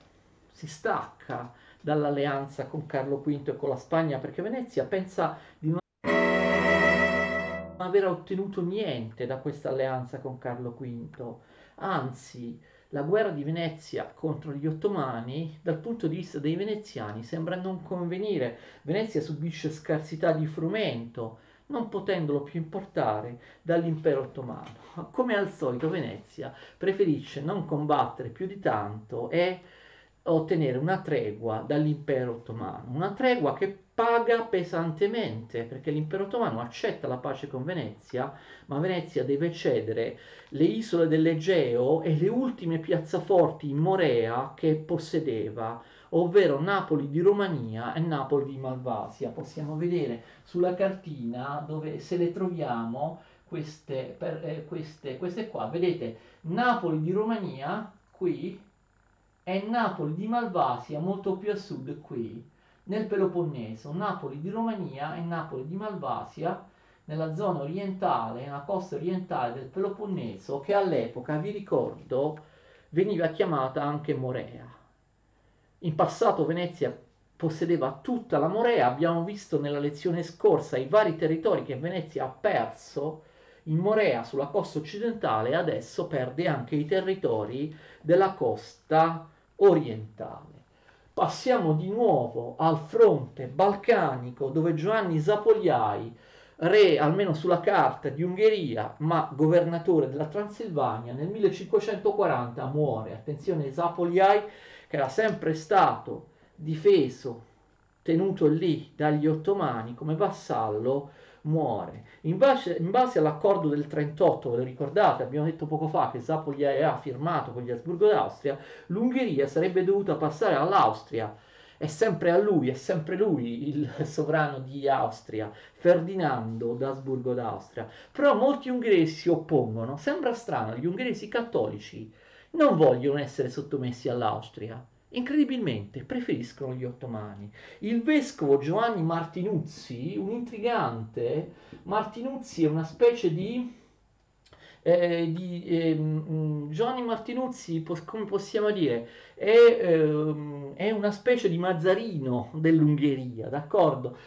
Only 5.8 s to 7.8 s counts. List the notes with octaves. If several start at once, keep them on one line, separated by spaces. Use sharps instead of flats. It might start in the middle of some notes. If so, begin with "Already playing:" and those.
E2 F#3 E5